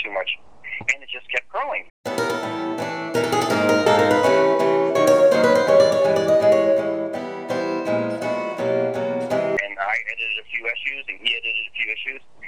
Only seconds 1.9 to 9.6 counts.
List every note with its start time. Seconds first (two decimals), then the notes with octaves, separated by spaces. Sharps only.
2.05 A2 E3 G3 B3 A4
2.18 A#4
2.30 A4
2.42 A2 E3 G3 B3
2.78 E3 A3 D4
3.14 E3 A3 D4 A#4
3.24 A4
3.32 G#4
3.41 A4
3.50 G#2 F3 A#3 D#4 A#4
3.69 A#4
3.86 G#2 F3 A#3 D#4 A4
3.99 A#4
4.11 B4
4.23 C3 E3 A3 C#4
4.59 C3 E3 A3 C#4
4.95 D#3 F#3 A#3 C#5
5.07 C#5
5.31 D#3 F#3 A#3 C5
5.44 B4
5.55 C5
5.67 G2 E3 G#3 C#5
5.80 D5
5.92 C#5
6.04 G2 E3 G#3
6.16 D5
6.28 D#5
6.40 A2 E3 G#3
6.52 C#5
6.76 A2 E3 G#3
7.13 E3 G3 B3 E4
7.49 E3 G3 B3 E4 C5
7.85 A#2 F3 G#3 B3 E4
8.21 A#2 F3 G#3 B3 E4 F#4
8.57 E2 B2 F#3 A#3 G4
8.94 E2 B2 F#3 A#3
9.30 C3 E3 G#3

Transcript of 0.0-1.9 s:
too much, and it just kept growing.